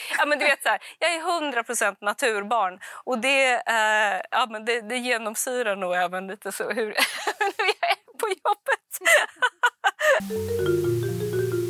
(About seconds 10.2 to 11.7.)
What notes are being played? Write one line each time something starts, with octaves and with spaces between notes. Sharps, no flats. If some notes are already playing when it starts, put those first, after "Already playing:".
Already playing: G3
A4
F#2
A#4
D3 F#4
F4
A#2 F4
G4
F3
G#4
A#2 F#4
G4
F4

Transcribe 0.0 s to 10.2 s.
ja, men du vet, så här, jag är 100% naturbarn och det, eh, ja, men det, det genomsyrar nog även lite så hur jag är på jobbet.